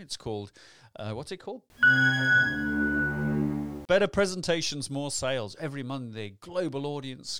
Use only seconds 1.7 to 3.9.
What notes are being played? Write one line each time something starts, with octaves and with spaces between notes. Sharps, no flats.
C3 F#6 G#6
D2